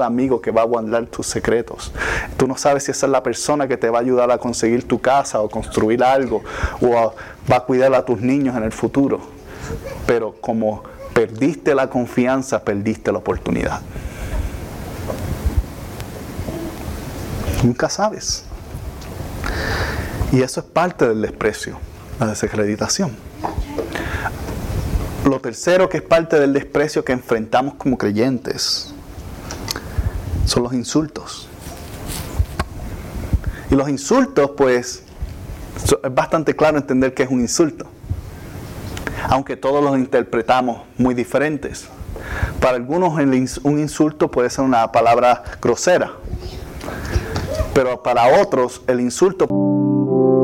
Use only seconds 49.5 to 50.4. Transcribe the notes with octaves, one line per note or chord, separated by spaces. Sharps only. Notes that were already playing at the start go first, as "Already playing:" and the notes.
Already playing: C3 G3 D4
C3 F#3 C4 E4 G4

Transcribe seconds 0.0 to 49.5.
amigo que va a guardar tus secretos. Tú no sabes si esa es la persona que te va a ayudar a conseguir tu casa o construir algo o va a cuidar a tus niños en el futuro. Pero como perdiste la confianza, perdiste la oportunidad. Nunca sabes. Y eso es parte del desprecio la desacreditación. Lo tercero que es parte del desprecio que enfrentamos como creyentes son los insultos. Y los insultos, pues, es bastante claro entender que es un insulto. Aunque todos los interpretamos muy diferentes. Para algunos un insulto puede ser una palabra grosera. Pero para otros el insulto